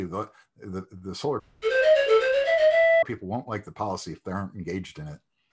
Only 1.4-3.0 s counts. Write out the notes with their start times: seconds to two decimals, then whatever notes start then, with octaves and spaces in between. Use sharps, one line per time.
1.63 A4
1.69 C5
1.82 D#5
1.95 C#5
2.08 A4
2.20 C5
2.32 C#5
2.45 E5
2.57 D#5
2.70 E5